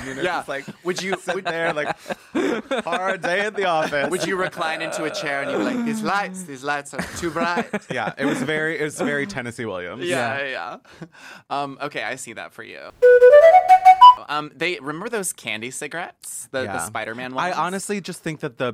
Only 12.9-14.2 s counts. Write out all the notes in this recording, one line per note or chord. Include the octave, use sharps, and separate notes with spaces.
B4
B4
D5
E5
F#5
F#5
F#5
B5